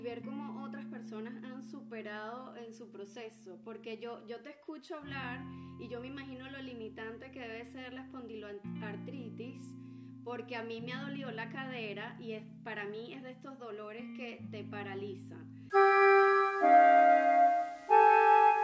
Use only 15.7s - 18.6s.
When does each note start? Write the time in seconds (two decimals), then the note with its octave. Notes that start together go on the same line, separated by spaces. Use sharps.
15.72 G4 E6 G#6
16.59 C#4 D#4 F5
17.88 G4 A4 G#5 A5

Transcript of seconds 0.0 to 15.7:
ver cómo otras personas han superado en su proceso. Porque yo, yo te escucho hablar y yo me imagino lo limitante que debe ser la espondiloartritis, porque a mí me ha dolido la cadera y es, para mí es de estos dolores que te paralizan.